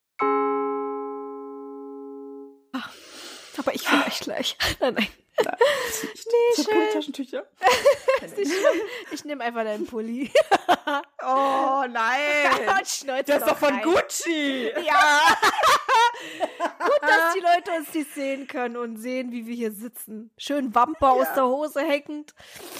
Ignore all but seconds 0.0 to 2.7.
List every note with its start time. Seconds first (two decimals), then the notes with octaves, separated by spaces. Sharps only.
0.19 C#4 G#4 G#5 C6 E6 C#7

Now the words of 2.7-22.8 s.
aber ich vielleicht gleich. Nein, nein. Nee, schön. Taschentücher. Ich nehme einfach deinen Pulli. Oh nein. Das ist doch von rein. Gucci. Ja. Gut, dass die Leute uns nicht sehen können und sehen, wie wir hier sitzen. Schön Wampe aus der Hose hängend.